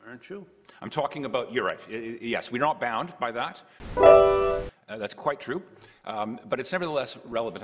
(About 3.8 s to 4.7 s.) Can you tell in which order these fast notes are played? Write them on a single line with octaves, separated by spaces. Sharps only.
B4 G4 E5 D5